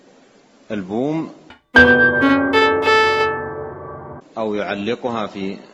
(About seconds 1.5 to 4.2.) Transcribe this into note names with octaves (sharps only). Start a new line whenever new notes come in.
B3 G6
C#4
A4
A4